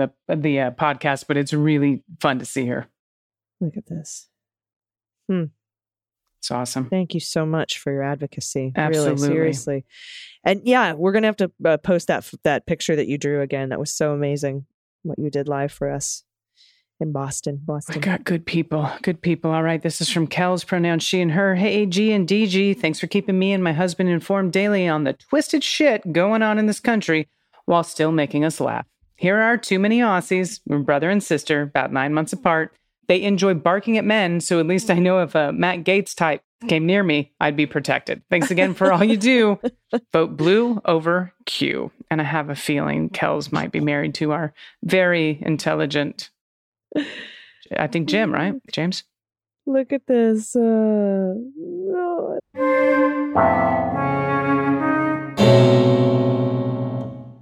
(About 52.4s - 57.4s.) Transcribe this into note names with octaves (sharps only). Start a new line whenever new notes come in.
D4 C5
F2 A2 C3 B3 E5
C#3 C#4
D#4
B1 A2 C3 G#3